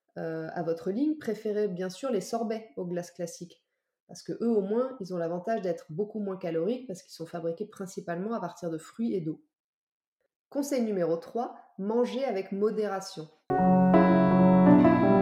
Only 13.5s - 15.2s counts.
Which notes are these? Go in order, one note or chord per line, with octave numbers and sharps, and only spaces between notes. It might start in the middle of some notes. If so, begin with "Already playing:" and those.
Already playing: C#3 F#4
F#3
C#3 E4
F#3
B2 D4
E4
G3